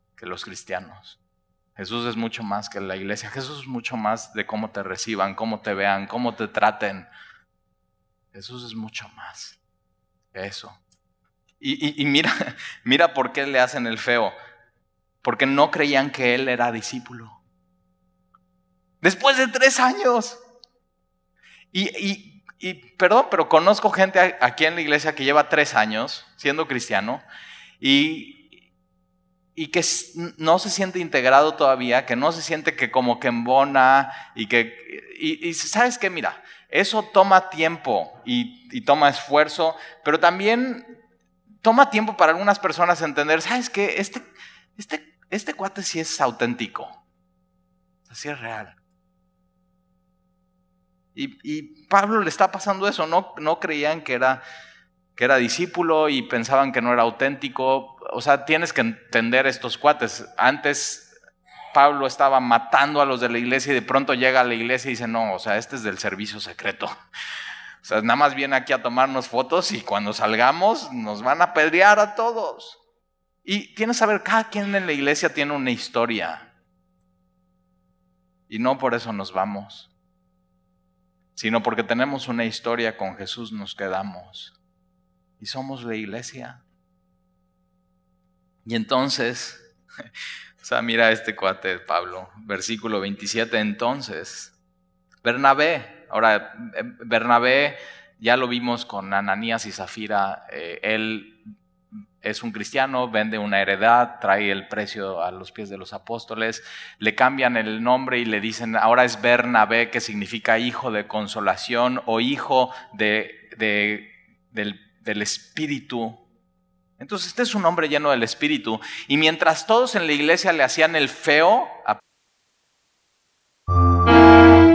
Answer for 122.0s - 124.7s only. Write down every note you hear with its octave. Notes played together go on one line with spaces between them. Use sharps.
F2 D6
A#3 E4 G#5